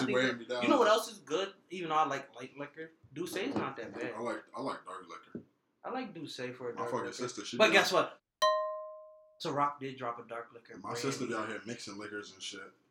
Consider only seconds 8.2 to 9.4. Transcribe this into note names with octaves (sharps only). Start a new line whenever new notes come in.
D#5 C6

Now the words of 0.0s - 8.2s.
Hennessy think weighing me down. You know what else is good? Even though I like light liquor, D'ussé is not that bad. I like, I like dark liquor. I like D'ussé for a My fucking liquor. sister, she. But guess out- what?